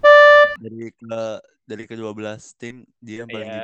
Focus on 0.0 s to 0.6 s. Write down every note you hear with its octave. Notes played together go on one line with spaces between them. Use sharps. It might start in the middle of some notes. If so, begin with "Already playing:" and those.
D5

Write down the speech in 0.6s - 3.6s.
dari ke dari ke 12 tim dia yang paling Iya.